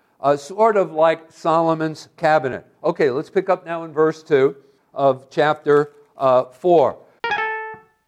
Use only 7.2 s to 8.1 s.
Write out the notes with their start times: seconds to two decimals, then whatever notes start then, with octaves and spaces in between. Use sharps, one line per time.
7.24 A#4
7.31 G#5
7.38 A4